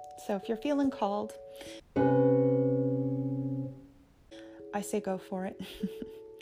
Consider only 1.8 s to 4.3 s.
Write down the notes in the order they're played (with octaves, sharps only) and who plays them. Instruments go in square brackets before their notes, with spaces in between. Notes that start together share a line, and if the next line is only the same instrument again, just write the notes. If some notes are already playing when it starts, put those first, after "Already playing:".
[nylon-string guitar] C3 C#4 B4 C#5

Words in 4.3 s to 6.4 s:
I say go for it.